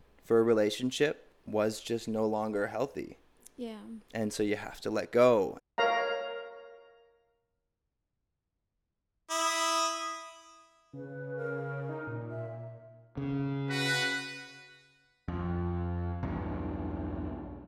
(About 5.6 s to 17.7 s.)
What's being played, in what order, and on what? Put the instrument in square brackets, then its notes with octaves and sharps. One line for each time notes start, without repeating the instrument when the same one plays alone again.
[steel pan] A#4 C#5 F5 A#5
[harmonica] E4 D#6
[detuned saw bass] C#3 [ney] B4
[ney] A#4
[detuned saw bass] D#4
A#2
[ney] E5
[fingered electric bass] C#3
[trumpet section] F#4 B4
[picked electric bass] F2
B1 E2 G2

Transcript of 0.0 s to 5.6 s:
for a relationship was just no longer healthy. yeah. And so you have to let go.